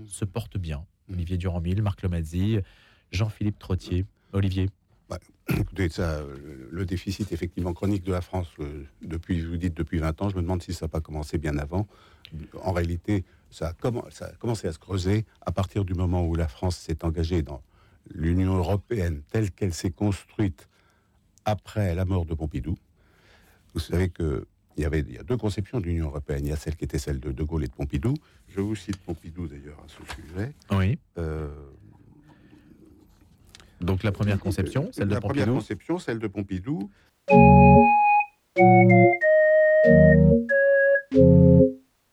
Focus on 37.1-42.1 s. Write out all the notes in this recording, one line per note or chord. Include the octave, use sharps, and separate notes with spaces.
D#2 C#3 F#3 G#5
A#2 F#3 F#5
F5
D#5
D#2 D#3 F#3
C#5
F2 C#3 F3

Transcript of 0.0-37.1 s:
se portent bien. Olivier Durand-Mille, Marc Lomazzi, Jean-Philippe Trottier. Olivier Écoutez, ça, le déficit effectivement chronique de la France, euh, depuis, vous dites depuis 20 ans, je me demande si ça n'a pas commencé bien avant. En réalité, ça a, commen- ça a commencé à se creuser à partir du moment où la France s'est engagée dans l'Union européenne telle qu'elle s'est construite après la mort de Pompidou. Vous savez que il y avait il y a deux conceptions de l'Union européenne. Il y a celle qui était celle de De Gaulle et de Pompidou. Je vous cite Pompidou d'ailleurs à ce sujet. Oui. Euh, Donc la première conception, celle de la première Pompidou. conception, celle de Pompidou,